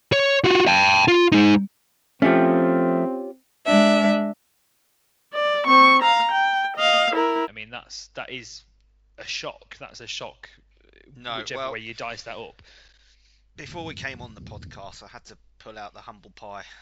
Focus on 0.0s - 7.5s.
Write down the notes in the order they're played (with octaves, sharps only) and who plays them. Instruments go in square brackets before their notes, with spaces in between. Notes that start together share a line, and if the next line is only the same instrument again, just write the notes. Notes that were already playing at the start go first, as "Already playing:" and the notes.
[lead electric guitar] C#5
F4 F#4
G5 A5
F4
G#3 D#4
[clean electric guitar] F3 A3 [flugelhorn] C4 [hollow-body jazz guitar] C#4 F4 G4
[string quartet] G#3 D4 E5
[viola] D5
C4 C#6
F5 A#5
G5
D#5 F5
E4 A#4